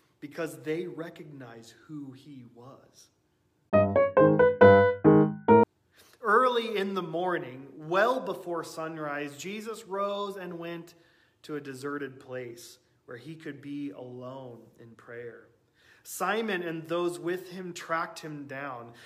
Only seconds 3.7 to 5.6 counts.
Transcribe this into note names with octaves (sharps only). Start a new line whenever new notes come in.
G2 D#5
C#5
D#3 G#3 C5
B4
G2 B4
D#3 G#3
A2 A#4